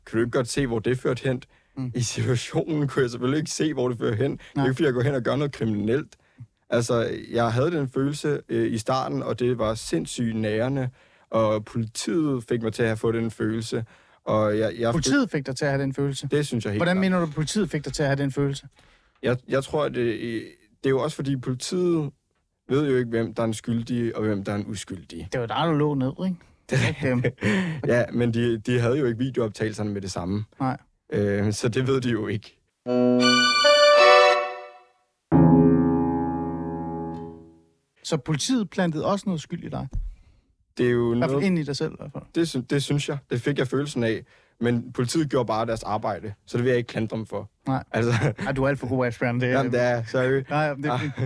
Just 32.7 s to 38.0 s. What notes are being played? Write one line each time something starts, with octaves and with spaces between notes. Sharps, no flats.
B2
D6 F#6
D5
F#4 B4 E6
E2 C#3 C4